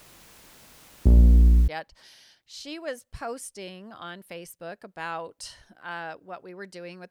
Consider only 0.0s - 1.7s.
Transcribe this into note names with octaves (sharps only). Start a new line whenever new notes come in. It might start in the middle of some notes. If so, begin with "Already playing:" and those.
A#1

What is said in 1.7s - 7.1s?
yet. She was posting on Facebook about uh, what we were doing with